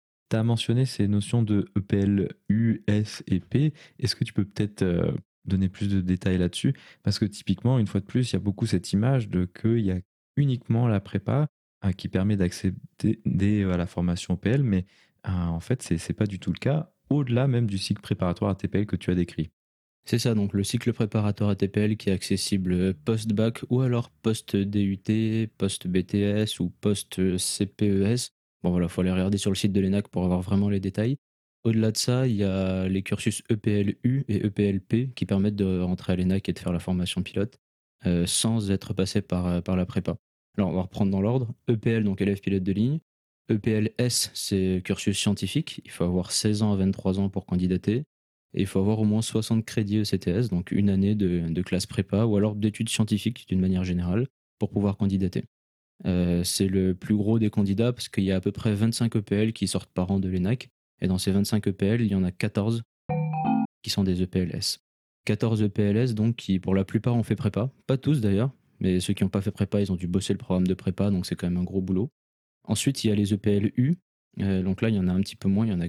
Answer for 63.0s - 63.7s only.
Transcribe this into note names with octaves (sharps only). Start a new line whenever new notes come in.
D#3 F#5
G5
A3 C4 G5